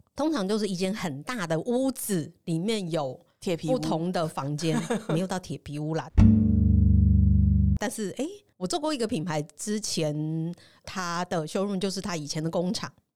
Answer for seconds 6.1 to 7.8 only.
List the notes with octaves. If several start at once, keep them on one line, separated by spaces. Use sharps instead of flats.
D2 G2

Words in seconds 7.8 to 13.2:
但是，诶，我做过一个品牌，之前它的 showroom 就是它以前的工厂，